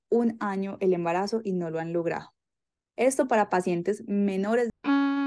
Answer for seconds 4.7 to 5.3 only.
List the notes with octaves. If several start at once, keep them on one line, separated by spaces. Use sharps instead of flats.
C#4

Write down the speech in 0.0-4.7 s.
un año el embarazo y no lo han logrado. Esto para pacientes menores